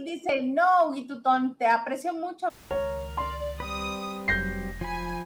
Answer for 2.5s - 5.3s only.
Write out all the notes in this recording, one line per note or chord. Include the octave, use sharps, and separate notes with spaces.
C#2 D#3 A#4 C#5
D5 C6
G3 C4 B4 D#6
F1 F#3 D#4 G6 A#6 C7
F3 G#5 B5